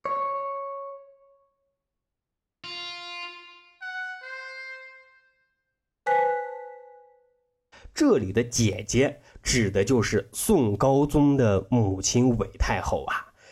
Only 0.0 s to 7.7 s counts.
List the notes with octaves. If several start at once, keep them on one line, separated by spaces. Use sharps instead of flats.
C#5
F4
F#5
C5
B4 C5 G#5 A5 F#6 B6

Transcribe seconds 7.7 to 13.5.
这里的姐姐。指的就是宋高宗的母亲韦太后啊，